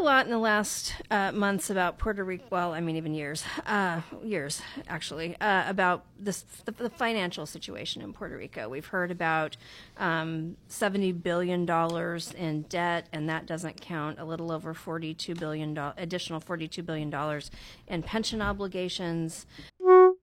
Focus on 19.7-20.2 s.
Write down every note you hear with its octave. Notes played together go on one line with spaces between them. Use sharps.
F#4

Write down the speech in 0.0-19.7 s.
a lot in the last uh, months about Puerto Rico. Well, I mean, even years, uh, years actually, uh, about this the, the, financial situation in Puerto Rico. We've heard about um, seventy billion dollars in debt, and that doesn't count a little over forty-two billion do- additional forty-two billion dollars in pension obligations.